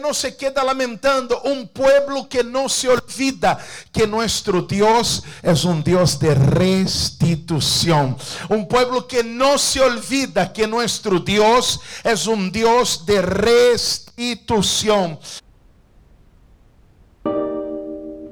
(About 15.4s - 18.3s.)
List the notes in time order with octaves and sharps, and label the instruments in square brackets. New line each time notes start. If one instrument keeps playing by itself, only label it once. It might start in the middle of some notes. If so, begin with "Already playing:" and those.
[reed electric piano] A#3 D#4 G4 D5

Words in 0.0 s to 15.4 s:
no se queda lamentando. Un pueblo que no se olvida que nuestro Dios es un Dios de restitución. Un pueblo que no se olvida que nuestro Dios es un Dios de restitución.